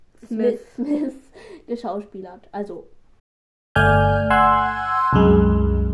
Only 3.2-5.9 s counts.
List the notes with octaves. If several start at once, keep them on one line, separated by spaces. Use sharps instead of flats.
G1 A3 D5 G#5 F6 G6
F#5 G#5 C6 E6 F#6 G#6
C2 F#2 G#3